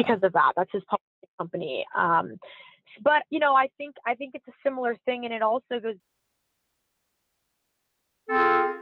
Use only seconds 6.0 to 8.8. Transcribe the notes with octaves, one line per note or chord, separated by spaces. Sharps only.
C4 F4 G#4 A4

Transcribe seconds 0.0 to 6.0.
because of that. That's his public company. Um, but you know i think i think it's a similar thing and it also goes